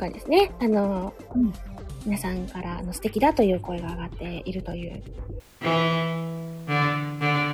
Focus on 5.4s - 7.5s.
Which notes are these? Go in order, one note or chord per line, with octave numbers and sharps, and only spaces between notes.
E3
D3
D3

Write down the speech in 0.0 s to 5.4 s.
害っていうかですね、あの、うん皆さんからあの素敵だという声が上がっているという